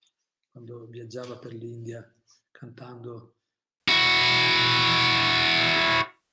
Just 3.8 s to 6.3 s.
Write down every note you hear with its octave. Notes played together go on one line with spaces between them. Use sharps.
E4 F#4